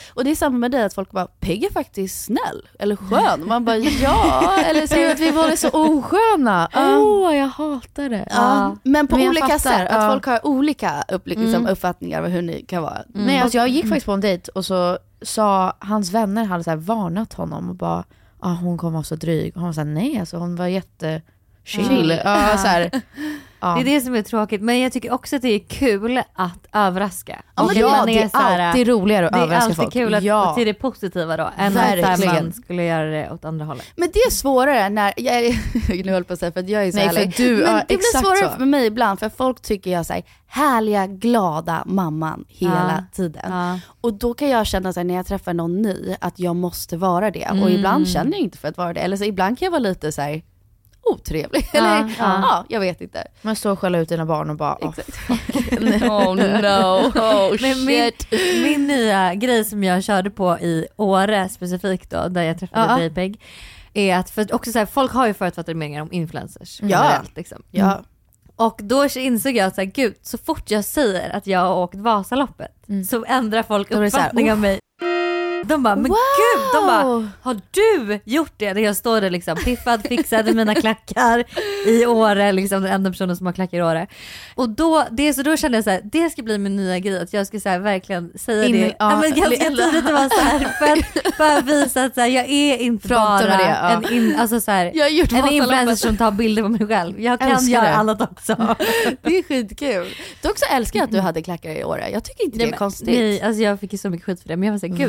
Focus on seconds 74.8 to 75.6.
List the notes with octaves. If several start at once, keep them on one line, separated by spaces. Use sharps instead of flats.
F4 D#5 F5 E6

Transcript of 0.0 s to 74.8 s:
Och det är samma med dig, att folk bara, Peg är faktiskt snäll eller skön. Man bara, ja. Eller så, att vi var så osköna. Åh jag hatar det. ja. Men på Men olika fattar, sätt, att ja. folk har olika upp, liksom, Mm. uppfattningar om hur ni kan vara. Nej alltså jag gick faktiskt på en dejt och så sa hans vänner hade så här varnat honom och bara ah, hon kommer vara så dryg. Och han var såhär nej alltså hon var jätte chill. Ja. Ja, så här, ja. Det är det som är tråkigt men jag tycker också att det är kul att överraska. Ja, Och att ja, man det är så här, alltid roligare att Det är överraska alltid folk. kul att ja. till det positiva då, än att Verkligen. man skulle göra det åt andra hållet. Men det är svårare när, jag nu höll på att säga för att jag är så Nej, härlig. för du- men ja, det blir svårare så. för mig ibland för folk tycker jag är härliga, glada mamman hela Ja. tiden. Ja. Och då kan jag känna så här, när jag träffar någon ny att jag måste vara det. Och Mm. ibland känner jag inte för att vara det. Eller så ibland kan jag vara lite så här otrevlig. Eller ja, ja. jag vet inte. Man står och skäller ut dina barn och bara oh, oh no, oh Men min, min nya grej som jag körde på i Åre specifikt då, där jag träffade Ja. Peg, är att för också så här, folk har ju förutfattade meningar om influencers Ja. generellt. Liksom. Ja. Och då insåg jag att så här, gud, så fort jag säger att jag har åkt Vasaloppet så ändrar folk det uppfattning om mig.